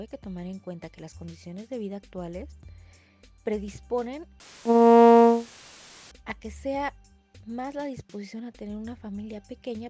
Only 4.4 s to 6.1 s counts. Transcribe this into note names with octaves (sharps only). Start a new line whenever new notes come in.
A#3